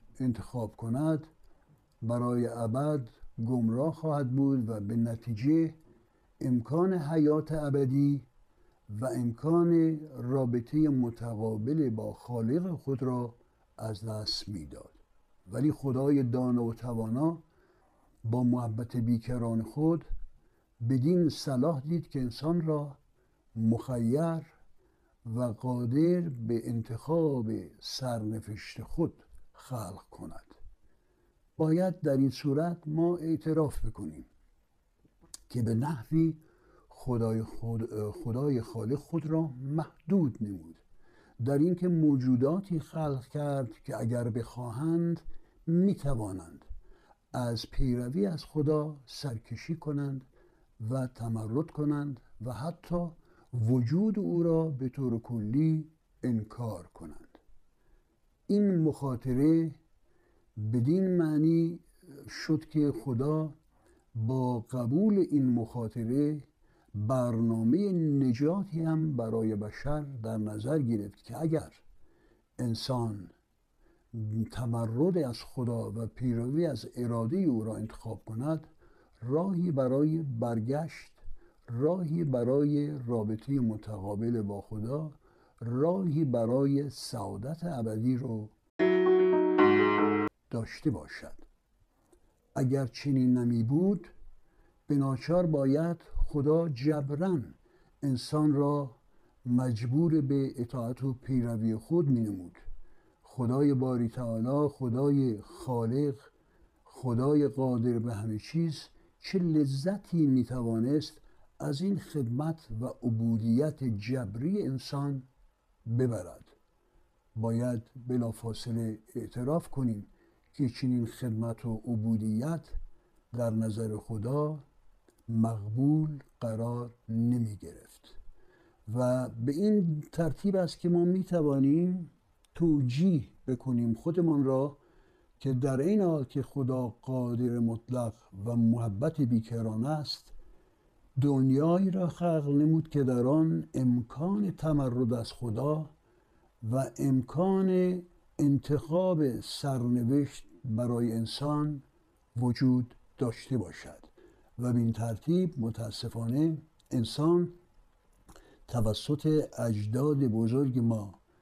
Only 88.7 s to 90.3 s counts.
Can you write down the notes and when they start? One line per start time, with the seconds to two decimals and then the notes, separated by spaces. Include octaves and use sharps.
88.79 F#3 E4
89.06 F#4
89.19 F#3
89.33 D#4
89.58 G#2 F#4
89.78 G#4
89.98 G#2 A4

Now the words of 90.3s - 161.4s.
داشته باشد. اگر چنین نمی بود به باید خدا جبران انسان را مجبور به اطاعت و پیروی خود می نمود خدای باری تعالی خدای خالق خدای قادر به همه چیز چه لذتی می توانست از این خدمت و عبودیت جبری انسان ببرد. باید بلافاصله اعتراف کنیم که چنین خدمت و عبودیت در نظر خدا مقبول قرار نمی گرفت و به این ترتیب است که ما می توانیم توجیه بکنیم خودمان را که در این حال که خدا قادر مطلق و محبت بیکران است دنیایی را خلق نمود که در آن امکان تمرد از خدا و امکان انتخاب سرنوشت برای انسان وجود داشته باشد. و به این ترتیب متاسفانه انسان توسط اجداد بزرگ ما